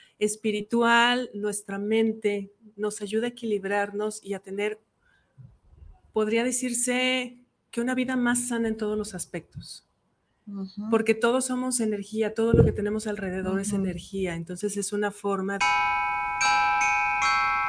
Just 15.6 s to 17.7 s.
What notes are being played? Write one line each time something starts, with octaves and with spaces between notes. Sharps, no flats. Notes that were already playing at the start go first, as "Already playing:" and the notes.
G#5 B5 E6 G6 C#7 D#7
G#5 B5 E6 G6 D7 E7
C#7 D#7
C#6 E6 G6 C7 D7